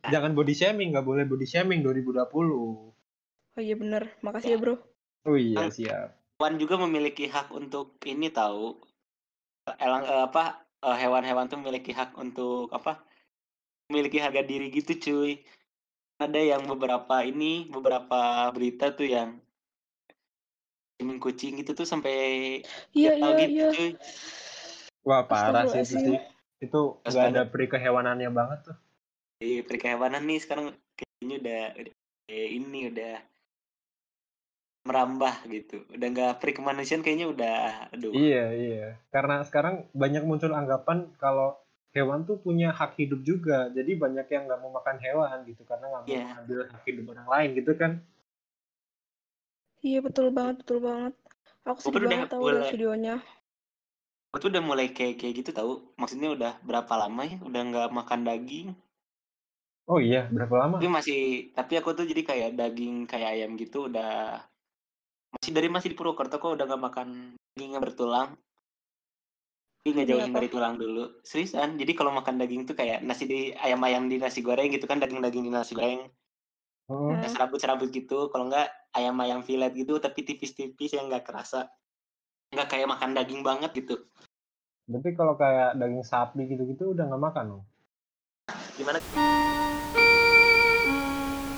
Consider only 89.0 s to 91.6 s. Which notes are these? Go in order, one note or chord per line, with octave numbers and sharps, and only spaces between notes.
D4 A#5
A#4 D7
C#4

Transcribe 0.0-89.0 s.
jangan body shaming, nggak boleh body shaming 2020. Oh iya bener, makasih ya bro. Oh iya siap. Wan juga memiliki hak untuk ini tahu. Elang eh, apa eh, hewan-hewan tuh memiliki hak untuk apa? Memiliki harga diri gitu cuy. Ada yang beberapa ini beberapa berita tuh yang Streaming kucing gitu tuh sampai iya iya gitu, iya. Cuy. Wah parah sih itu sih. Itu nggak ada peri kehewanannya banget tuh. Iya peri kehewanan nih sekarang kayaknya udah, udah ini udah merambah gitu. Udah nggak peri kemanusiaan kayaknya udah aduh. Iya iya. Karena sekarang banyak muncul anggapan kalau hewan tuh punya hak hidup juga. Jadi banyak yang nggak mau makan hewan gitu karena nggak mau yeah. mengambil hak hidup orang lain gitu kan. Iya betul banget, betul banget. Aku sedih banget tahu mulai, videonya. Aku tuh udah mulai kayak kayak gitu tahu. Maksudnya udah berapa lama ya? Udah nggak makan daging. Oh iya, berapa lama? Tapi masih, tapi aku tuh jadi kayak daging kayak ayam gitu udah masih dari masih di Purwokerto kok udah nggak makan daging yang bertulang. Tapi nggak jauhin dari tulang dulu. Seriusan, jadi kalau makan daging tuh kayak nasi di ayam-ayam di nasi goreng gitu kan daging-daging di nasi goreng. Oh. Serabut-serabut gitu, kalau nggak ayam-ayam fillet gitu tapi tipis-tipis yang nggak kerasa. Nggak kayak makan daging banget gitu. Tapi kalau kayak daging sapi gitu-gitu udah nggak makan? Loh gimana